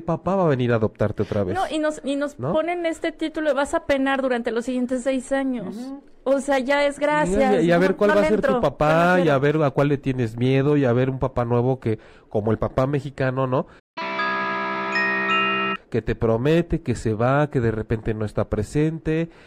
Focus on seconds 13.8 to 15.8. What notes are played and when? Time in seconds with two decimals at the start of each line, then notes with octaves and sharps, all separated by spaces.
13.98 G3 E4
14.19 D#6 G#6
14.92 A#6 D#7
15.29 E6 D#7 F7